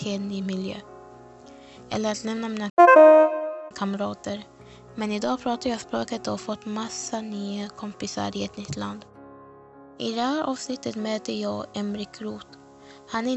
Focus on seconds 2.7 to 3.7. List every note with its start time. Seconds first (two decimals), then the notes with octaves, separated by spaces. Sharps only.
2.78 F4
2.87 C5
2.96 D#4